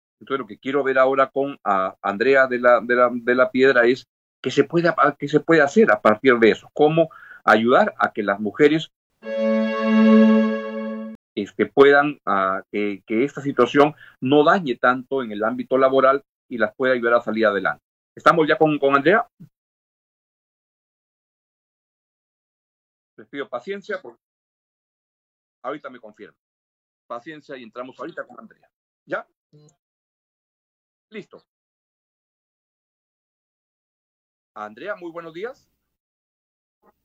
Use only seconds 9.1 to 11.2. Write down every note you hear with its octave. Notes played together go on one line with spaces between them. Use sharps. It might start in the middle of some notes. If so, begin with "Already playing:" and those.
A3 A4 C#5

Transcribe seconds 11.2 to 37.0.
este, puedan, que esta situación no dañe tanto en el ámbito laboral y las pueda ayudar a salir adelante. ¿Estamos ya con, con Andrea? Les pido paciencia, porque ahorita me confirmo. Paciencia y entramos ahorita con Andrea. ¿Ya? Listo. Andrea, muy buenos días.